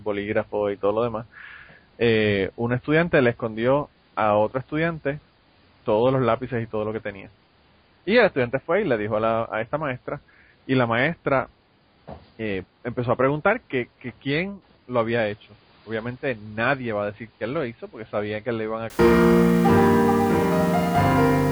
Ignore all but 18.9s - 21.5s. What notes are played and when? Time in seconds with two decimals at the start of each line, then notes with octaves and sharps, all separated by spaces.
18.99 A#1 A#2 F3 A#3 A#4
19.64 G2 D#3 A#3 G4
20.08 G4
20.30 F2 D#3 G3 A#3 A#4
20.52 D#5
20.73 F5
20.95 G1 G2 G3 C4 F5
21.17 A#4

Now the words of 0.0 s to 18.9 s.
bolígrafos y todo lo demás, eh, un estudiante le escondió a otro estudiante todos los lápices y todo lo que tenía. Y el estudiante fue y le dijo a, la, a esta maestra, y la maestra eh, empezó a preguntar que, quién lo había hecho. Obviamente nadie va a decir que él lo hizo porque sabían que le iban a